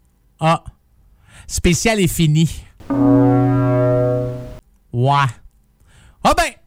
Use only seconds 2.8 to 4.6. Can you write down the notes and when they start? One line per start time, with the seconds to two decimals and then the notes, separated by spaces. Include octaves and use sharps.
2.90 B2 C#4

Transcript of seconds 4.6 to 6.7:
Ouais. Ah ben,